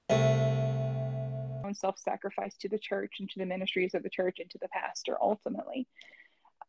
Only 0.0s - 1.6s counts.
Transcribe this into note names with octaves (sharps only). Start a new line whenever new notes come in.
C2 C3 A3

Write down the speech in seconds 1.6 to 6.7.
own self-sacrifice to the church and to the ministries of the church and to the pastor ultimately.